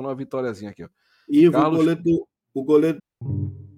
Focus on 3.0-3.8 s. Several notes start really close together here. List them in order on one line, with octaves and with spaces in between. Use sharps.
A#2 C#3 G2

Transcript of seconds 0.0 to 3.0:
uma vitóriazinha aqui, ó. E Carlos... o, goleiro do, o goleiro